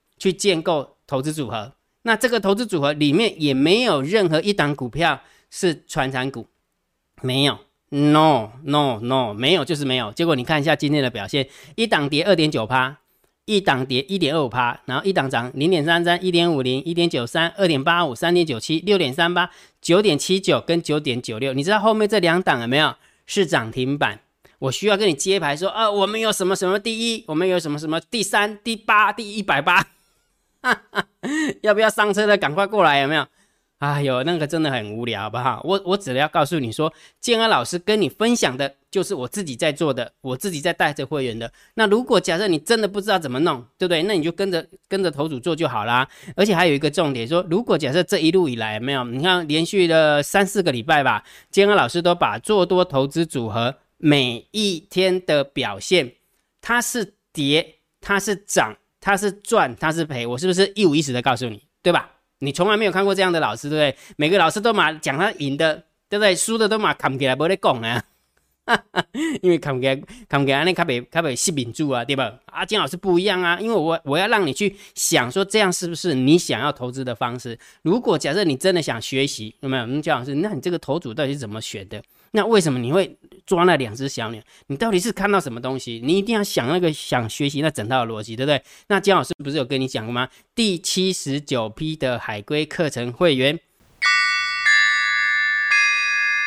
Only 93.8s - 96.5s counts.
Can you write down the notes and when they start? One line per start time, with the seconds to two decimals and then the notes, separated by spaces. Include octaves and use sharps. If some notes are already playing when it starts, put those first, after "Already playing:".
94.02 D6 F#6 A#6 B6 C#7
94.66 G#6 A6 C7
95.71 D6 G#6 C7 D#7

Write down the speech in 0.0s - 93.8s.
去建构投资组合？那这个投资组合里面也没有任何一档股票是传产股，没有。No no no，没有就是没有。结果你看一下今天的表现，一档跌二点九趴，一档跌一点二五趴，然后一档涨零点三三、一点五零、一点九三、二点八五、三点九七、六点三八、九点七九跟九点九六。你知道后面这两档有没有是涨停板？我需要跟你揭牌说，呃，我们有什么什么第一，我们有什么什么第三、第八、第一百八，要不要上车的赶快过来，有没有？哎呦，那个真的很无聊，好不好？我我只要告诉你说，建安老师跟你分享的就是我自己在做的，我自己在带着会员的。那如果假设你真的不知道怎么弄，对不对？那你就跟着跟着头主做就好啦。而且还有一个重点，说如果假设这一路以来没有，你看连续的三四个礼拜吧，建安老师都把做多投资组合每一天的表现，它是跌，它是涨，它是赚，它是赔，我是不是一五一十的告诉你，对吧？你从来没有看过这样的老师，对不对？每个老师都嘛讲他赢的，对不对？输的都嘛扛起来不咧讲啊，因为扛起来扛起来那卡被卡被吸引住啊，对吧？阿金老师不一样啊，因为我我要让你去想说这样是不是你想要投资的方式？如果假设你真的想学习，有没有？嗯，姜老师，那你这个投组到底是怎么选的？那为什么你会抓那两只小鸟？你到底是看到什么东西？你一定要想那个想学习那整套逻辑，对不对？那姜老师不是有跟你讲过吗？第七十九批的海龟课程会员，